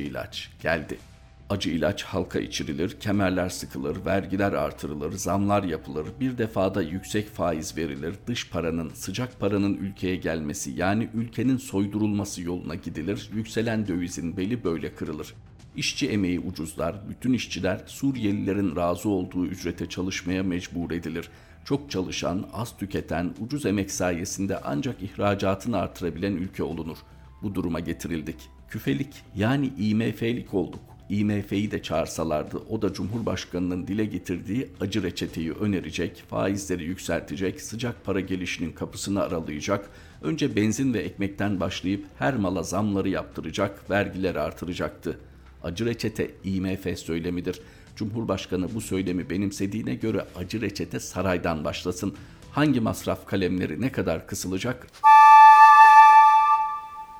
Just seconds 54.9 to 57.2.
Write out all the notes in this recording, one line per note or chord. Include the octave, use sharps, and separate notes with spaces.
A5 D6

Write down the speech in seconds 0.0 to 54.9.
ilaç. Geldi. Acı ilaç halka içirilir, kemerler sıkılır, vergiler artırılır, zamlar yapılır, bir defada yüksek faiz verilir, dış paranın, sıcak paranın ülkeye gelmesi yani ülkenin soydurulması yoluna gidilir, yükselen dövizin beli böyle kırılır. İşçi emeği ucuzlar, bütün işçiler Suriyelilerin razı olduğu ücrete çalışmaya mecbur edilir. Çok çalışan, az tüketen, ucuz emek sayesinde ancak ihracatını artırabilen ülke olunur. Bu duruma getirildik küfelik yani IMF'lik olduk. IMF'yi de çağırsalardı o da Cumhurbaşkanı'nın dile getirdiği acı reçeteyi önerecek, faizleri yükseltecek, sıcak para gelişinin kapısını aralayacak, önce benzin ve ekmekten başlayıp her mala zamları yaptıracak, vergileri artıracaktı. Acı reçete IMF söylemidir. Cumhurbaşkanı bu söylemi benimsediğine göre acı reçete saraydan başlasın. Hangi masraf kalemleri ne kadar kısılacak